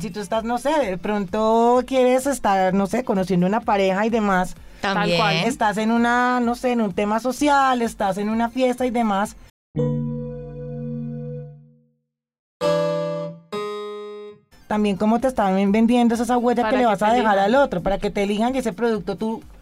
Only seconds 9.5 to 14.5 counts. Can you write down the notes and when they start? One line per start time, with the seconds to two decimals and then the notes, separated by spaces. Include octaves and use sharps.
9.75 G#1 D3 A#3 B4
12.61 E3 D4 E4
13.53 G#3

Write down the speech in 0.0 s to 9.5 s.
Si tú estás, no sé, de pronto quieres estar, no sé, conociendo una pareja y demás, También. cual. estás en una, no sé, en un tema social, estás en una fiesta y demás,